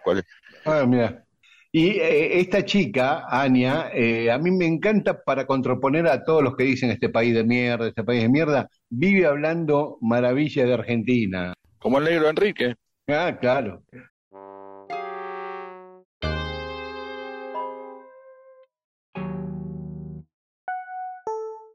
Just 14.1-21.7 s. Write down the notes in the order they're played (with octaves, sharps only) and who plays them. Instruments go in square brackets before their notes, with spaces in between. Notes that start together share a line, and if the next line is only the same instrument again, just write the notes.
[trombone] G2
[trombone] F#3 [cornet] G4 [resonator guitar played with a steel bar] G#4 F5
[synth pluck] D#2 D6 F#6 [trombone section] C4 G4 G#4 [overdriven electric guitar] C5 [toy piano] D#5
[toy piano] D#5 B5
[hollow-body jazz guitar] D#2 F#3 G4 C#5 G#5
[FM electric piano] F#5
A4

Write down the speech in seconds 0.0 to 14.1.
cuál es. Ah, mira. Y eh, esta chica, Ania, eh, a mí me encanta para contraponer a todos los que dicen este país de mierda, este país de mierda, vive hablando maravilla de Argentina. Como el negro Enrique. Ah, claro.